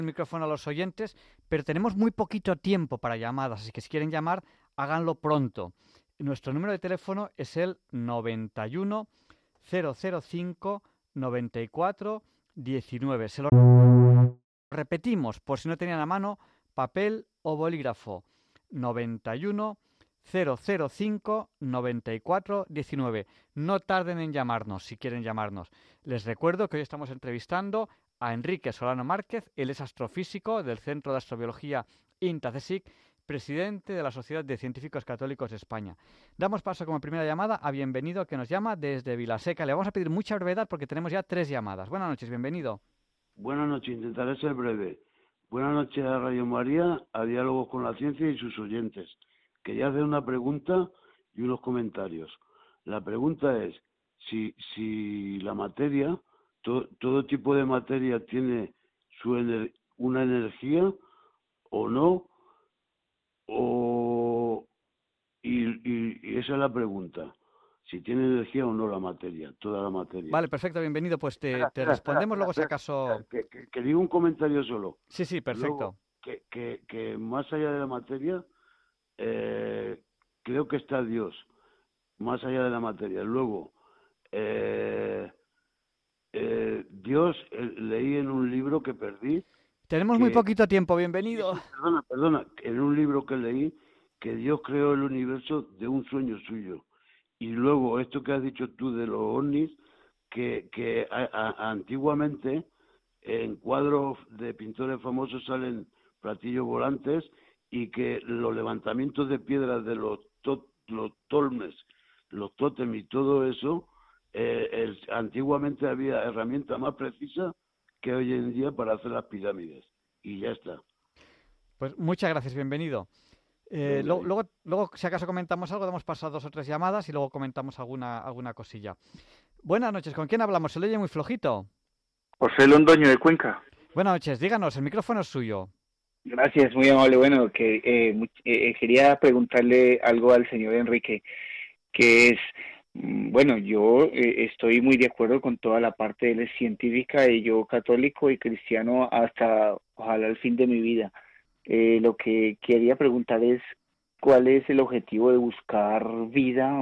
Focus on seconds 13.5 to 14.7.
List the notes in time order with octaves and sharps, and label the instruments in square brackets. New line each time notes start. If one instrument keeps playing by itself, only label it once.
[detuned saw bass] B2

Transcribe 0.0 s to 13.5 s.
micrófono a los oyentes, pero tenemos muy poquito tiempo para llamadas, así que si quieren llamar, háganlo pronto. Nuestro número de teléfono es el 91 005 94 19. Se lo